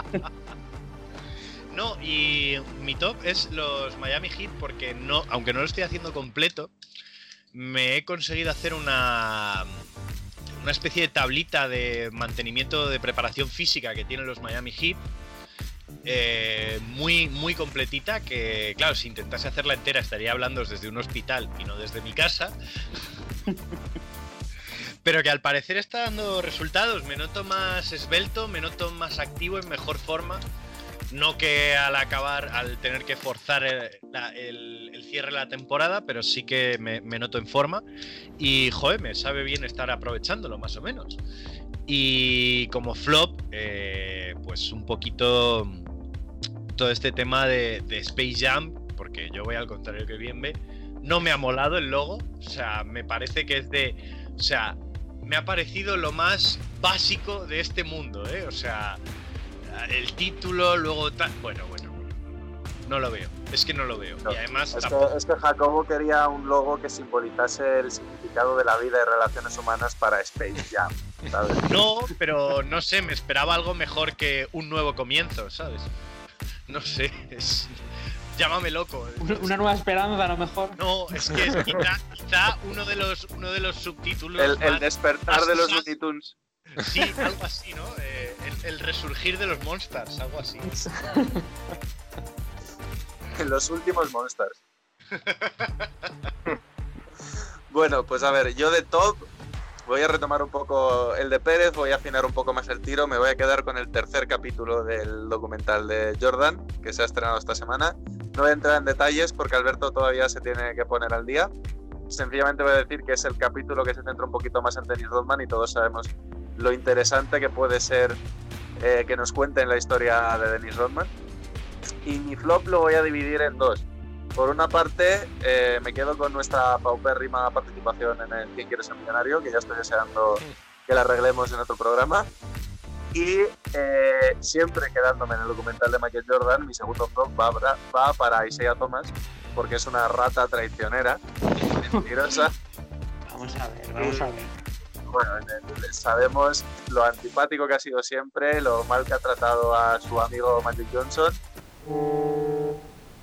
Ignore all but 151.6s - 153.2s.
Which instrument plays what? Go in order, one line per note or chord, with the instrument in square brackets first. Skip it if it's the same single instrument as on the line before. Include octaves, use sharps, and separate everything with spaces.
[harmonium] D3 D#3